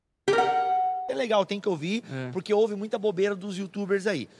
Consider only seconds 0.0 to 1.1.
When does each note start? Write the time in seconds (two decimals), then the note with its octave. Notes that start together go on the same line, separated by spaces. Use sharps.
0.28 G4
0.33 A#4
0.38 F#5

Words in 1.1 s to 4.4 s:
é legal, tem que ouvir, É. porque houve muita bobeira dos youtubers aí.